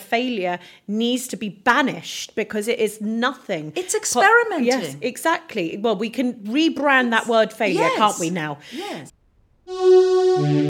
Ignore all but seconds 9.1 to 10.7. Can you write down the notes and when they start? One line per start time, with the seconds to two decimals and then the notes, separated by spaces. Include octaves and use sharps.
9.66 F#4
10.35 D3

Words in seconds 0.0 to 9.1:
failure needs to be banished because it is nothing. It's experimenting. Yes, exactly. Well, we can rebrand it's, that word failure, yes. can't we now? Yes.